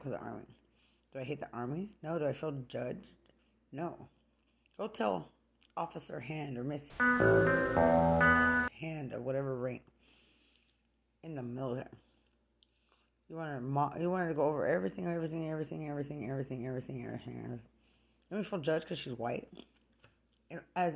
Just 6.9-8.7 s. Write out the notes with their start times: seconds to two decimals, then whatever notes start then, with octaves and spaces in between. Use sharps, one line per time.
7.00 B3
7.20 A1
7.47 C4
7.77 E2
8.21 B3